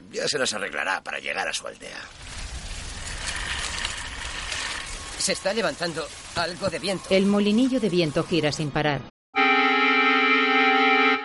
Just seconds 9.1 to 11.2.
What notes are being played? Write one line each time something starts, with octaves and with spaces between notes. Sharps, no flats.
C4 C#4 G#4 A4 G5